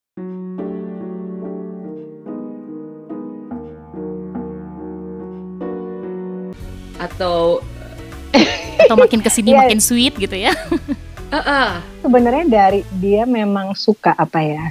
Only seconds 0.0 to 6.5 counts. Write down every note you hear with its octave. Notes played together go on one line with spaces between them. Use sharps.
F#3
A3 D4 G4
F#3
A3 D4 G4
D#3
G#3 B3 D#4
D#3
G#3 B3 D#4
D#2
D#3 F#3
D#2
D#3 F#3
F#3
A#3 D4 F#4 B4
F#3